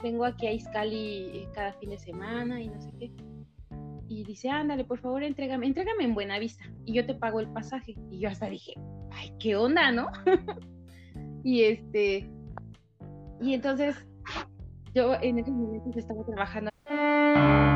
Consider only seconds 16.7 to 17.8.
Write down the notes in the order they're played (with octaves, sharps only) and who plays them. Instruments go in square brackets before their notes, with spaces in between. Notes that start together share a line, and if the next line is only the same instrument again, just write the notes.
[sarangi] D4
[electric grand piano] C#2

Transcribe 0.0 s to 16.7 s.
vengo aquí a Iscali eh, cada fin de semana y no sé qué. Y dice, ándale, por favor, entrégame, entrégame en buena vista y yo te pago el pasaje. Y yo hasta dije, ay, qué onda, ¿no? y este, y entonces yo en ese momento estaba trabajando